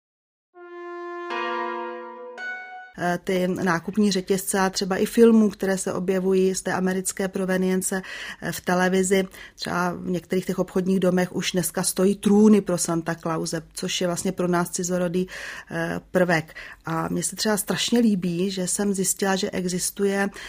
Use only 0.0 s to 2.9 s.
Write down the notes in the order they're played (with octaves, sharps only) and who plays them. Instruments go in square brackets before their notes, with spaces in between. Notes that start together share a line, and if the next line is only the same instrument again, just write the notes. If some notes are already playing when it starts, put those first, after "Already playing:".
[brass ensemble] F4
[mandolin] A#3 A#4 B4
F#5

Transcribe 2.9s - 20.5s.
ty nákupní řetězce a třeba i filmů, které se objevují z té americké provenience v televizi. Třeba v některých těch obchodních domech už dneska stojí trůny pro Santa Clause, což je vlastně pro nás eh, prvek. A mně se třeba strašně líbí, že jsem zjistila, že existuje